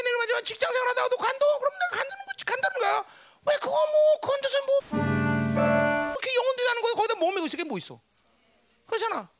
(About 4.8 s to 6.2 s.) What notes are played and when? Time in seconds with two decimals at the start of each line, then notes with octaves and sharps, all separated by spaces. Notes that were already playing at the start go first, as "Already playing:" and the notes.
4.93 G2 C#3 A3 D4
5.56 D4 C#5 D5 E5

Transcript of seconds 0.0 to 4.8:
내는 말이지만 직장 생활하다가도 간도 그럼 내가 간다는 거지 간다는 거야. 왜 그거 뭐 건져서 뭐